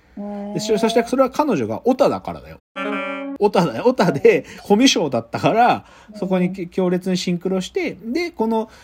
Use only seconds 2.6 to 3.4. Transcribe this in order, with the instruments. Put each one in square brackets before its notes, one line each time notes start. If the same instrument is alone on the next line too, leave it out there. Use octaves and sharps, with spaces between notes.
[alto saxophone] G3 [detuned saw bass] C#4
[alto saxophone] G#3
G3